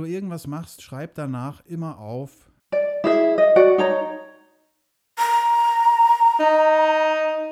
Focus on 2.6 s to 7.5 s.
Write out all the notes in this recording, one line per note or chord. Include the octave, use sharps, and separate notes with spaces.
D5
E4 G#4 E5
D#5
F#4 D5 F#5
D#4 C#5 A#5
A#5
D#4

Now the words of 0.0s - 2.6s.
du irgendwas machst, schreib danach immer auf,